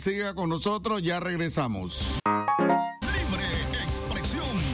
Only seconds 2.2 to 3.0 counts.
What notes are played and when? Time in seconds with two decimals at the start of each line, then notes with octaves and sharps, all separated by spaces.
2.26 G#2 A#5 D#6
2.48 G#5 C#6
2.59 F3 G#3 C#4
2.69 F5 A#5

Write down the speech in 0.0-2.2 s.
Siga con nosotros, ya regresamos.